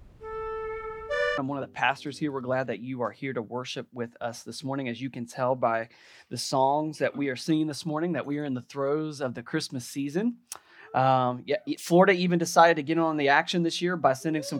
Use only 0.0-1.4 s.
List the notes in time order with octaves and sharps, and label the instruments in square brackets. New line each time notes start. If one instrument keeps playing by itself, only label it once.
[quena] A4
[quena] B4 [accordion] D5